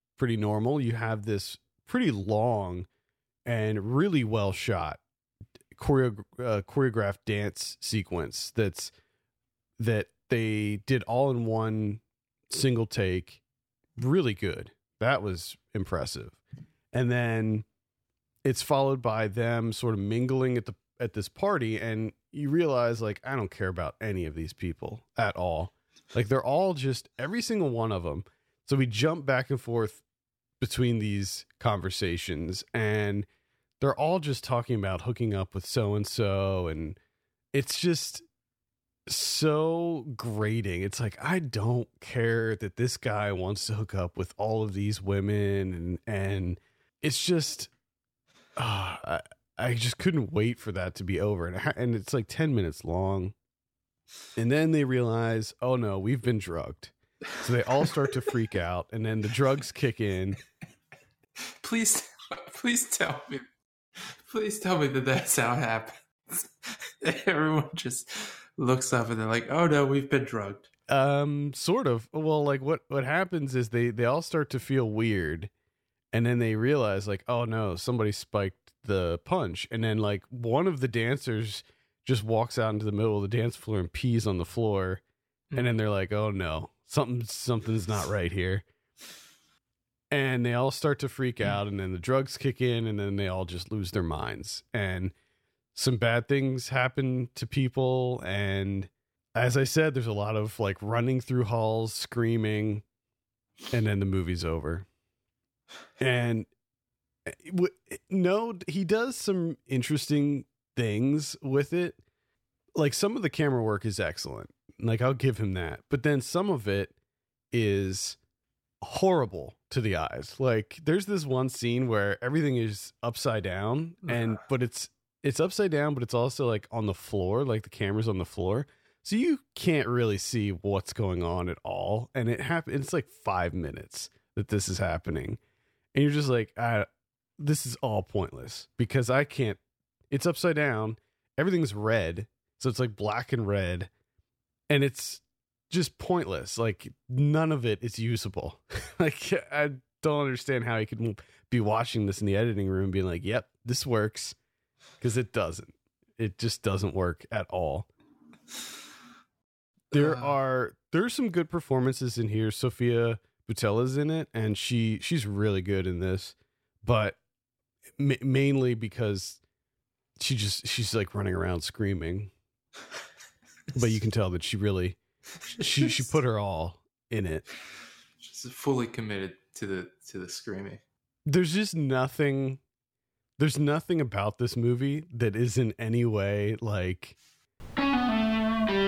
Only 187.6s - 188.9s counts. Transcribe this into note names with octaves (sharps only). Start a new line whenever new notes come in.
C#4
B3
A3
G3